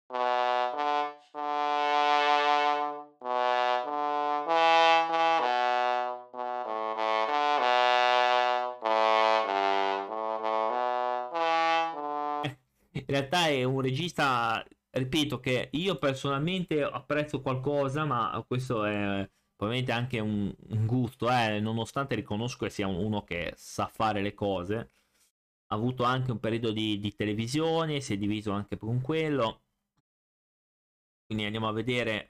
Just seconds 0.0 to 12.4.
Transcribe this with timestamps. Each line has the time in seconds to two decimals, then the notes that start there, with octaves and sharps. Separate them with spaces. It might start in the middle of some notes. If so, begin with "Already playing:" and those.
0.11 B2
0.73 D3
1.36 D3
3.23 B2
3.85 D3
4.47 E3
5.09 E3
5.40 B2
6.34 B2
6.65 A2
6.96 A2
7.28 D3
7.59 B2
8.83 A2
9.45 G2
10.08 A2
10.39 A2
10.70 B2
11.32 E3
11.95 D3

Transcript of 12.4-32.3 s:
in realtà è un regista, ripeto, che io personalmente apprezzo qualcosa, ma questo è probabilmente anche un, un gusto, eh, nonostante riconosco che sia uno che sa fare le cose avuto anche un periodo di, di televisione, si è diviso anche con quello. Quindi andiamo a vedere